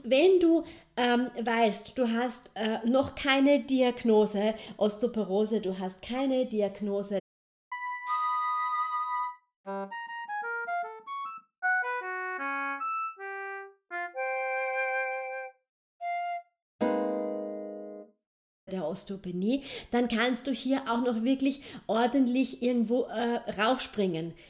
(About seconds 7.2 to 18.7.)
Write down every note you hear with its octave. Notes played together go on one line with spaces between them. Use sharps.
B5
D#6
G3
A#5
A#5
G#5
A#4
F5
A4
C#6
E6
F#5
B4
F#4
C#4
E6
G4
F4
C5 G5
F5
G#3 A#3 C4 D#4 B4